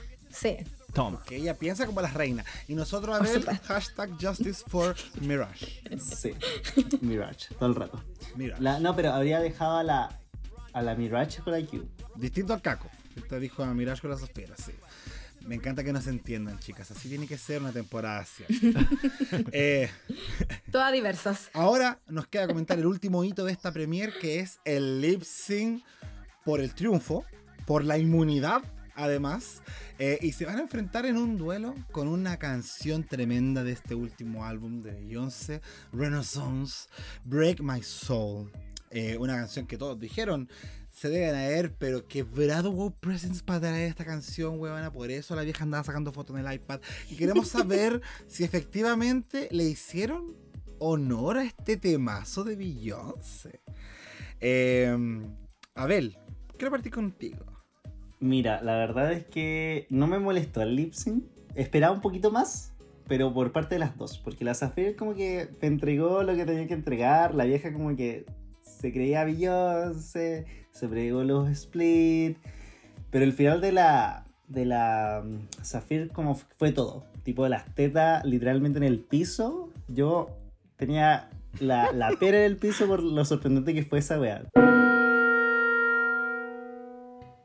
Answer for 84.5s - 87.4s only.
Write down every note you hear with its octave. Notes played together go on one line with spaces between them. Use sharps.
B3 A#4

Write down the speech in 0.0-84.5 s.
Sí. Toma. Que ella piensa como las reinas. Y nosotros, a ver, hashtag Justice for Mirage. Sí. Mirage, todo el rato. Mirage. La- no, pero habría dejado a la, a la Mirage con la Q. Distinto al caco. Te dijo a Mirage con las Zafira, sí. Me encanta que nos entiendan, chicas. Así tiene que ser una temporada así. Eh, Todas diversas. ahora nos queda comentar el último hito de esta premier, que es el lip sync por el triunfo, por la inmunidad, además. Eh, y se van a enfrentar en un duelo con una canción tremenda de este último álbum de Beyoncé, Renaissance, Break My Soul. Eh, una canción que todos dijeron se deben haber, pero quebrado WoW Presents para traer esta canción, huevona. Por eso la vieja andaba sacando fotos en el iPad. Y queremos saber si efectivamente le hicieron honor a este temazo de Beyoncé. Eh, Abel, quiero partir contigo. Mira, la verdad es que no me molestó el lip sync. Esperaba un poquito más, pero por parte de las dos. Porque la Zafir como que me entregó lo que tenía que entregar. La vieja como que se creía Beyoncé, se pregó los split. Pero el final de la de la mm, Zafir como fue todo. Tipo las tetas literalmente en el piso. Yo tenía la, la pera en el piso por lo sorprendente que fue esa wea.